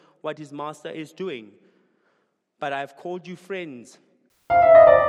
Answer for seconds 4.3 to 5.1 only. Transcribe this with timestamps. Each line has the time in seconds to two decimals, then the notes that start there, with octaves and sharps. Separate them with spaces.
4.50 F5
4.62 E5
4.75 D#5
4.87 D5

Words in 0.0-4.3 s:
what his master is doing. But I have called you friends.